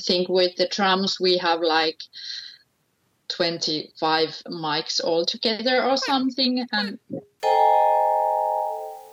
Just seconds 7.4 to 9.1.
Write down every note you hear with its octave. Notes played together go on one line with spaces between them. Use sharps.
A4 C5 D#5 G5 G#5 A#5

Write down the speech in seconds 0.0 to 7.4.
think with the drums we have like twenty five mics all together or something, and